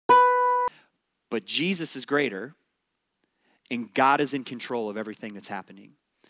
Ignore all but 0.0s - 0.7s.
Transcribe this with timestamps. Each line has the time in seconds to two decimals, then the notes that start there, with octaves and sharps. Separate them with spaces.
0.09 B4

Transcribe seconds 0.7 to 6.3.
but Jesus is greater, and God is in control of everything that's happening.